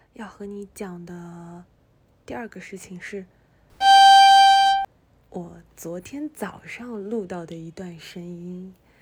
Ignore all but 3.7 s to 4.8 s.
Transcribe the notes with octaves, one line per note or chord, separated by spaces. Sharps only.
G5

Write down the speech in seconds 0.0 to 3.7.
要和你讲的第二个事情是，